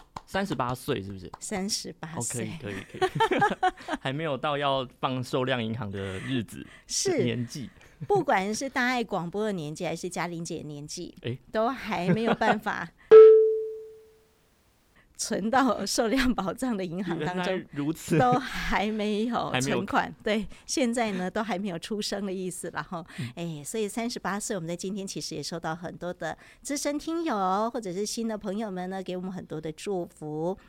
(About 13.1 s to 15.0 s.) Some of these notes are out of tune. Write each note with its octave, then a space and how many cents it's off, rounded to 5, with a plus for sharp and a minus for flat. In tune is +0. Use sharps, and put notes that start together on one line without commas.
A4 -5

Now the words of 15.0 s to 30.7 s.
存到 寿量保障的银行当中，如此都 还没有存款。对，现在呢都还没有出生的意思。然后，哎，所以三十八岁，我们在今天其实也收到很多的资深听友或者是新的朋友们呢，给我们很多的祝福。